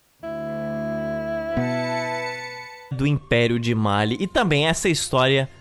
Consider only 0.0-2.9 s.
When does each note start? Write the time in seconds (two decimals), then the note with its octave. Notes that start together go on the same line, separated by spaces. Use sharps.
0.23 D2 E4
1.57 B2 B3 B4 A5 C#7